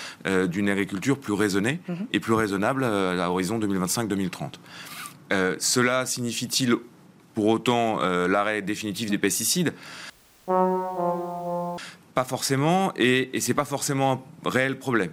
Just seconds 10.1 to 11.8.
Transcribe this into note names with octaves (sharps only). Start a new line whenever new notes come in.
F#3
F3
F3